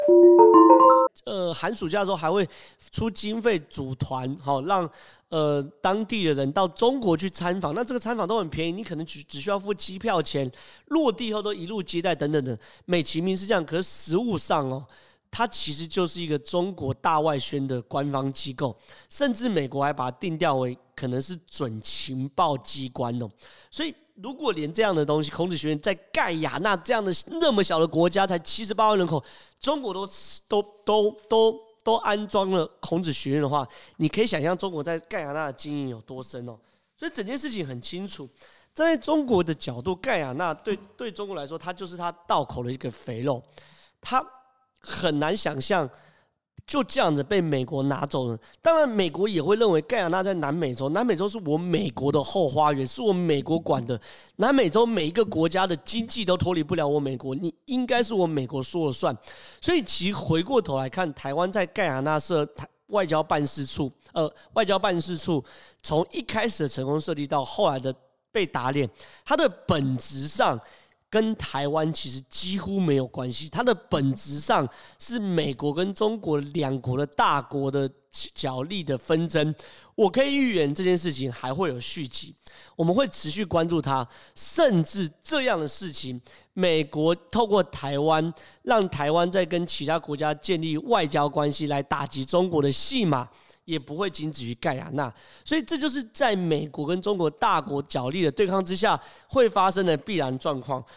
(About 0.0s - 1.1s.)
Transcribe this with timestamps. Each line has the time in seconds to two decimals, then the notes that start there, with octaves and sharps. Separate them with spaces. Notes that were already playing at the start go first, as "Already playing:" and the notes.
Already playing: D5
0.08 F4
0.23 F4
0.39 A4 A#5
0.54 E4 C6
0.69 C5 A#5
0.80 C6
0.85 C5
0.90 E6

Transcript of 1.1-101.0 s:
呃寒暑假的时候还会出经费组团，好让呃当地的人到中国去参访。那这个参访都很便宜，你可能只只需要付机票钱，落地后都一路接待等等的。美其名是这样，可是实物上哦。它其实就是一个中国大外宣的官方机构，甚至美国还把它定调为可能是准情报机关哦。所以，如果连这样的东西，孔子学院在盖亚那这样的那么小的国家，才七十八万人口，中国都都都都都安装了孔子学院的话，你可以想象中国在盖亚那的经营有多深哦。所以整件事情很清楚，在中国的角度，盖亚那对对中国来说，它就是它道口的一个肥肉，它。很难想象就这样子被美国拿走了。当然，美国也会认为盖亚纳在南美洲，南美洲是我美国的后花园，是我美国管的。南美洲每一个国家的经济都脱离不了我美国，你应该是我美国说了算。所以，其实回过头来看，台湾在盖亚纳设台外交办事处，呃，外交办事处从一开始的成功设立到后来的被打脸，它的本质上。跟台湾其实几乎没有关系，它的本质上是美国跟中国两国的大国的角力的纷争。我可以预言这件事情还会有续集，我们会持续关注它，甚至这样的事情，美国透过台湾让台湾在跟其他国家建立外交关系来打击中国的戏码。也不会仅止于盖亚那，所以这就是在美国跟中国大国角力的对抗之下会发生的必然状况。